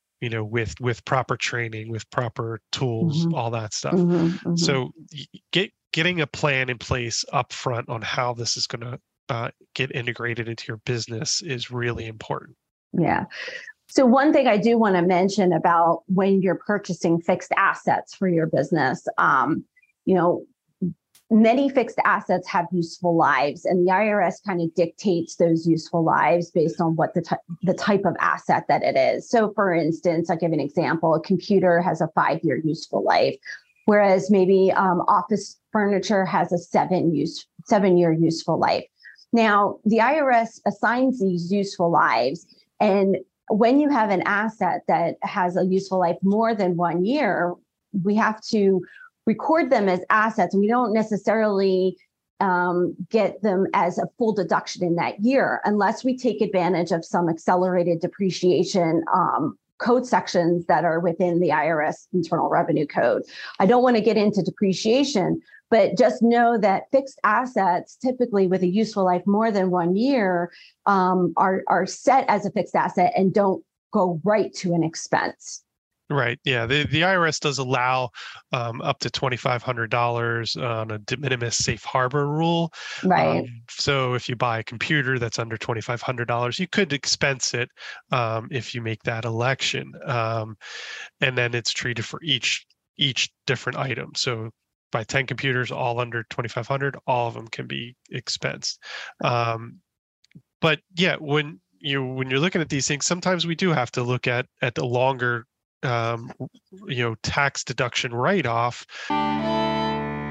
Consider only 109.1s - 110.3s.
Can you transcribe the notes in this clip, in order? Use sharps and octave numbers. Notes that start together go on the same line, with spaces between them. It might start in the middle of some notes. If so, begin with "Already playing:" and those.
Already playing: D2 D3 A3 D4 G4
E4 A4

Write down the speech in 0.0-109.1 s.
you know with with proper training with proper tools mm-hmm. all that stuff mm-hmm. mm-hmm. so get getting a plan in place up front on how this is going to uh, get integrated into your business is really important. Yeah. So, one thing I do want to mention about when you're purchasing fixed assets for your business, um, you know, many fixed assets have useful lives, and the IRS kind of dictates those useful lives based on what the, t- the type of asset that it is. So, for instance, I'll give an example a computer has a five year useful life, whereas maybe um, office furniture has a seven use seven year useful life. Now, the IRS assigns these useful lives. And when you have an asset that has a useful life more than one year, we have to record them as assets. We don't necessarily um, get them as a full deduction in that year unless we take advantage of some accelerated depreciation um, code sections that are within the IRS Internal Revenue Code. I don't want to get into depreciation, but just know that fixed assets, typically with a useful life more than one year, um, are are set as a fixed asset and don't go right to an expense. Right. Yeah. The the IRS does allow um, up to twenty five hundred dollars on a de minimis safe harbor rule. Right. Um, so if you buy a computer that's under twenty five hundred dollars, you could expense it um, if you make that election, um, and then it's treated for each each different item. So by 10 computers all under 2500 all of them can be expensed um, but yeah when you when you're looking at these things sometimes we do have to look at at the longer um, you know tax deduction write-off